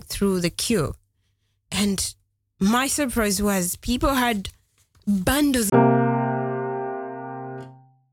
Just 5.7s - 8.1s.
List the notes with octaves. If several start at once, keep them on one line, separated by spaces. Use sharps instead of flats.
C3 A#3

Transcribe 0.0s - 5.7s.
through the queue. And my surprise was people had bundles